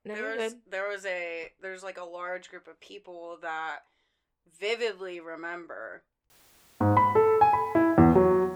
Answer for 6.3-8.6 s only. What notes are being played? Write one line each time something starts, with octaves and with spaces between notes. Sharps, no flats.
G#2
B5
A4
G#5
B5
E4
E2
F#3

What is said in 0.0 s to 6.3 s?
No, there was good. there was a there's like a large group of people that vividly remember